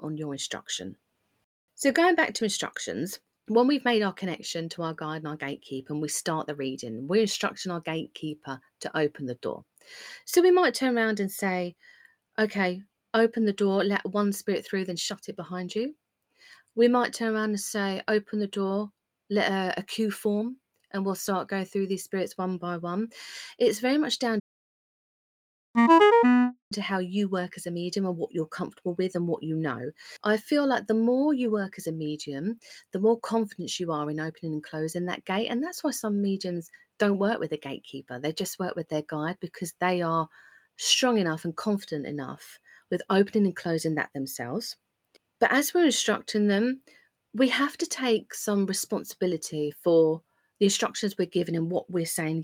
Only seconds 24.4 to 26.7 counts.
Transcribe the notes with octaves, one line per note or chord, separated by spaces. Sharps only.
A#3
E4
G#4
A#4
B3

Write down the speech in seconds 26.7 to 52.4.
to how you work as a medium and what you're comfortable with and what you know. I feel like the more you work as a medium, the more confidence you are in opening and closing that gate. And that's why some mediums don't work with a gatekeeper, they just work with their guide because they are strong enough and confident enough with opening and closing that themselves. But as we're instructing them, we have to take some responsibility for the instructions we're given and what we're saying